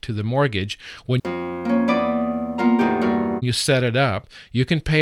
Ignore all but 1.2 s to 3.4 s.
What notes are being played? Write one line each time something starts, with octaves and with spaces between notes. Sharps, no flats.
F2
A#3 C#4
E2 D5 B5 D6 D#6
A#3 B3 F4 A#4 A#5
E2 A2 D#3 D#4 G4
G2 F#4 A#4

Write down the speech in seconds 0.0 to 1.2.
to the mortgage when